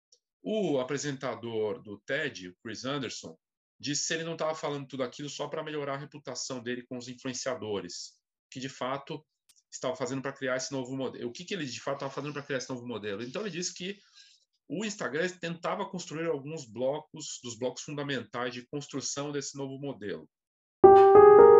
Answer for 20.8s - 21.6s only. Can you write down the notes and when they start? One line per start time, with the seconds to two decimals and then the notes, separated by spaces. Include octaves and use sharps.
20.84 G4
21.15 G#4
21.39 A#4